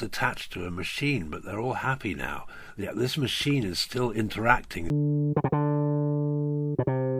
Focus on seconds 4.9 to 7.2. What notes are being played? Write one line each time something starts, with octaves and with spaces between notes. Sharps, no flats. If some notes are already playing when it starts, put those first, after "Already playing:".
Already playing: D3
D3
C3
D3
B2
C3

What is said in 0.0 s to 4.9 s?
attached to a machine, but they're all happy now. Yeah, this machine is still interacting